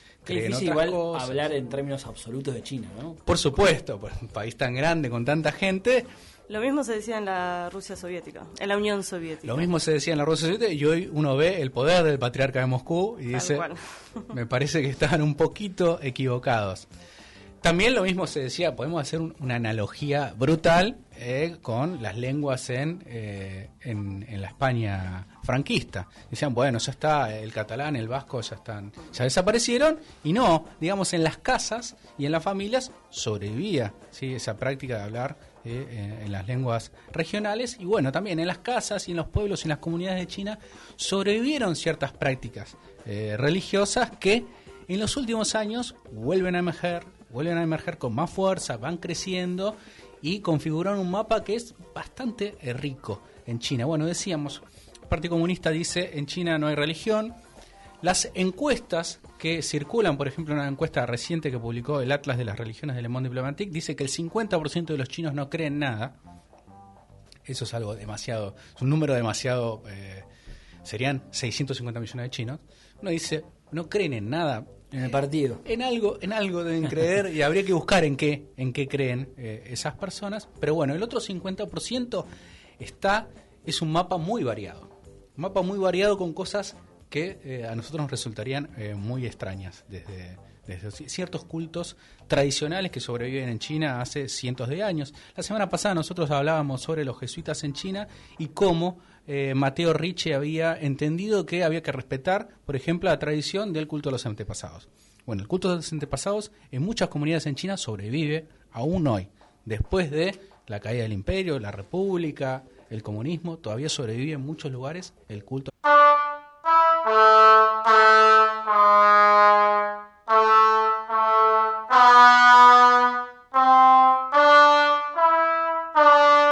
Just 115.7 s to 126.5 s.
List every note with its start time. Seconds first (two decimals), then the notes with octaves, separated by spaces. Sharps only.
115.84 D4
116.65 E4
117.06 A3
117.86 A3
118.68 G#3
120.29 A3
121.10 A3
121.92 B3
123.54 C4
124.34 D4
125.16 E4
125.96 D4